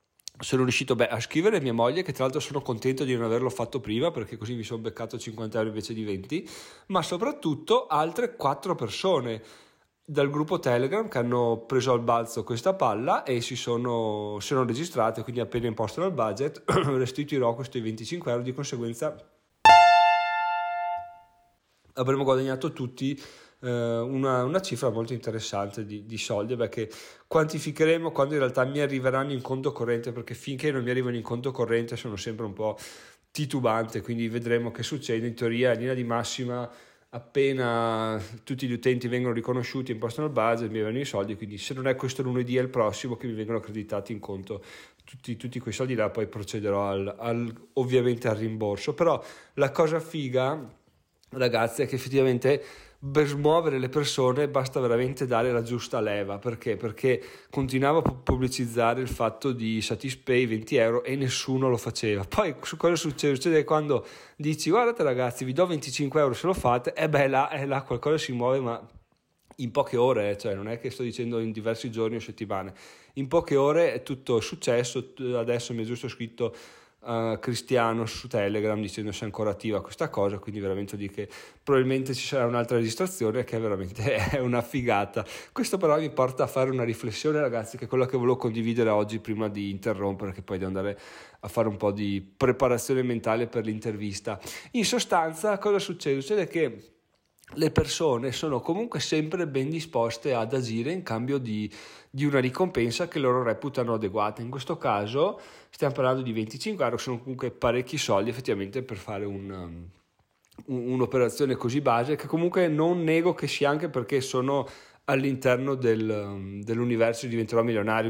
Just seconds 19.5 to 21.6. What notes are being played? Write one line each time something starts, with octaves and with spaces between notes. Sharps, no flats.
F5 A5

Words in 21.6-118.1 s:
avremo guadagnato tutti una, una, cifra molto interessante di, di soldi beh, che quantificheremo quando in realtà mi arriveranno in conto corrente perché finché non mi arrivano in conto corrente sono sempre un po' titubante quindi vedremo che succede. In teoria in linea di massima appena tutti gli utenti vengono riconosciuti impostano il budget mi arrivano i soldi quindi se non è questo lunedì è il prossimo che mi vengono accreditati in conto tutti, tutti quei soldi là poi procederò al, al, ovviamente al rimborso. Però la cosa figa ragazzi è che effettivamente per smuovere le persone basta veramente dare la giusta leva perché? Perché continuavo a pubblicizzare il fatto di Satispay 20 euro e nessuno lo faceva. Poi cosa succede? Succede quando dici guardate ragazzi vi do 25 euro se lo fate e beh là, eh, là qualcosa si muove ma in poche ore, cioè non è che sto dicendo in diversi giorni o settimane, in poche ore è tutto successo, adesso mi è giusto scritto uh, Cristiano su Telegram dicendo se è ancora attiva questa cosa, quindi veramente di che probabilmente ci sarà un'altra registrazione che veramente è una figata. Questo però mi porta a fare una riflessione ragazzi che è quella che volevo condividere oggi prima di interrompere che poi di andare a fare un po' di preparazione mentale per l'intervista. In sostanza cosa succede? Succede che le persone sono comunque sempre ben disposte ad agire in cambio di, di, una ricompensa che loro reputano adeguata. In questo caso stiamo parlando di 25 euro, sono comunque parecchi soldi effettivamente per fare un, um, un'operazione così base che comunque non nego che sia anche perché sono all'interno del, um, dell'universo diventerò milionario.